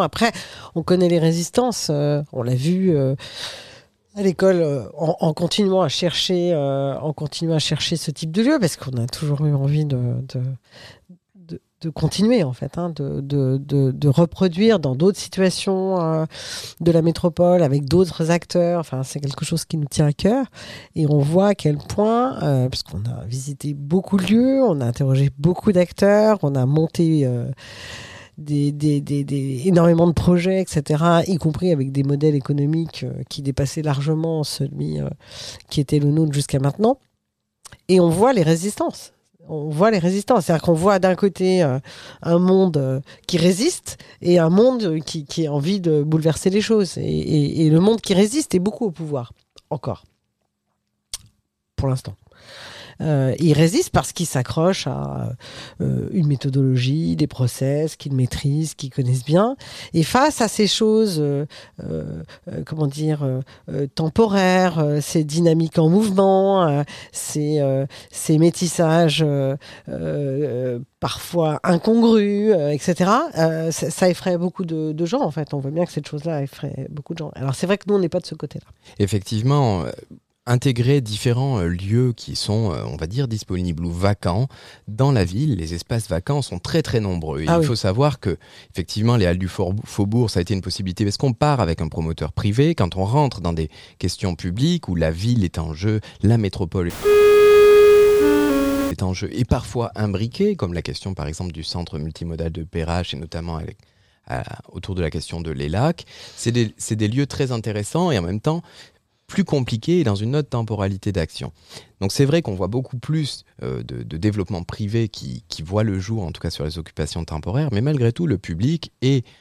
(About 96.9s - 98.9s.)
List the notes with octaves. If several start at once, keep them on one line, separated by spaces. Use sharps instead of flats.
G#4
D4
C#4